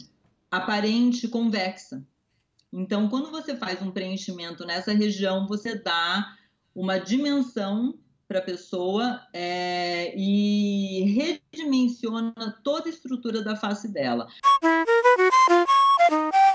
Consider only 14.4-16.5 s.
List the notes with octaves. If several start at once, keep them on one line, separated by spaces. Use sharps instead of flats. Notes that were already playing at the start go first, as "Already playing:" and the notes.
C#6
E4
A#4
B4
F#4
C6
F4
C#6
F5
D#4
G5